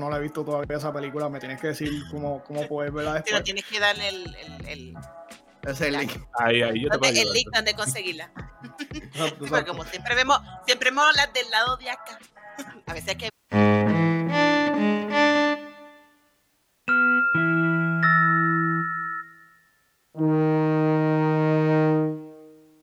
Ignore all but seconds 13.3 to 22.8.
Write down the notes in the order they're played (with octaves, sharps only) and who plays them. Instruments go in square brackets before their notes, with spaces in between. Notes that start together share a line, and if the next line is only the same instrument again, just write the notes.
[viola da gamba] G#2
E3
D4
G#3
D4
[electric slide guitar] B3 [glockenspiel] F6 E7
[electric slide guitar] E3 E4
[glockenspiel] E6 A6 A#6
[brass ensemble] D#3 D#4